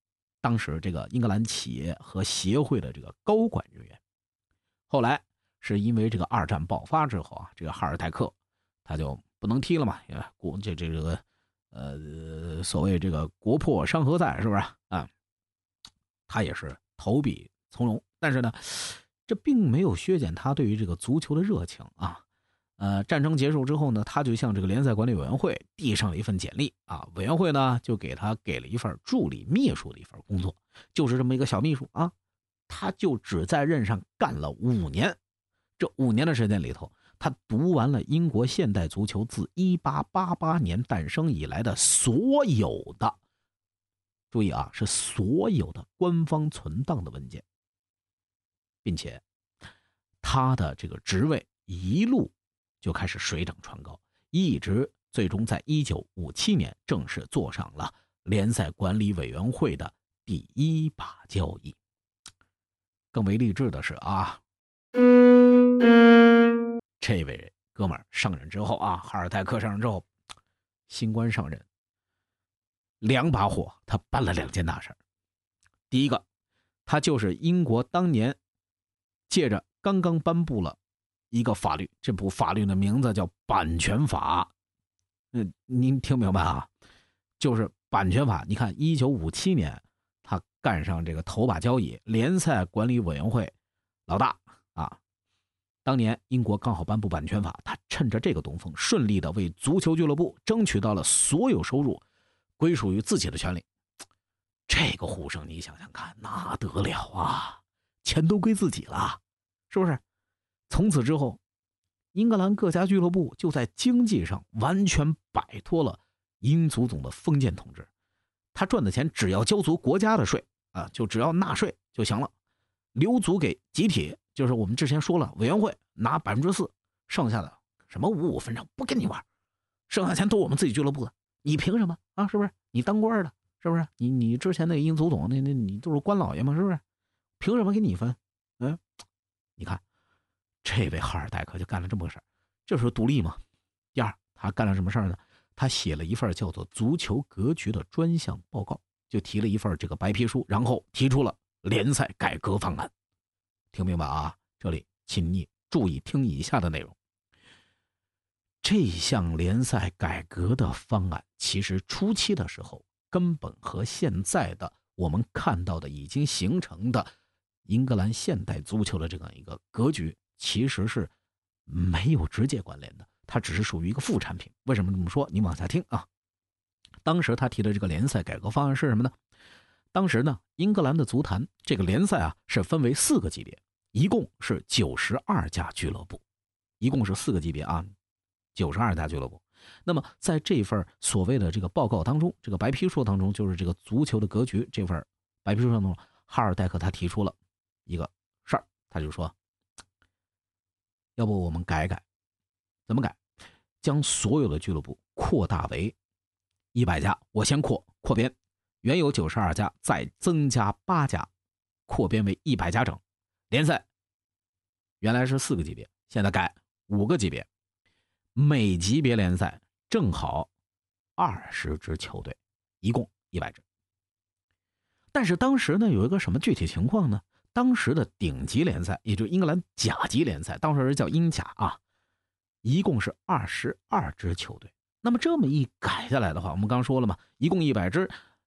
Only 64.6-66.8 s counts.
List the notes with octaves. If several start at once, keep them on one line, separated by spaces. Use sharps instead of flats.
B3
A#3